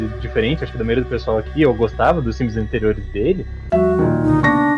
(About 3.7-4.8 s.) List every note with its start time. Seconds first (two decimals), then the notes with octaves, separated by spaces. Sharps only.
3.72 D#2 F3 G3 F#4 E5
3.99 A#2 D#3
4.23 C2 B2 D3 D#4
4.43 C#3 A#3 B3 D4 C#6 A#6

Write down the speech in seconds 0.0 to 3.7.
diferente, acho que da maioria do pessoal aqui, eu gostava dos filmes anteriores dele.